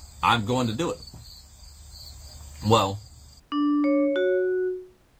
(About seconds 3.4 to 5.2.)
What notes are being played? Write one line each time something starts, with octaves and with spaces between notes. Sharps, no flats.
D4
C#5
F#4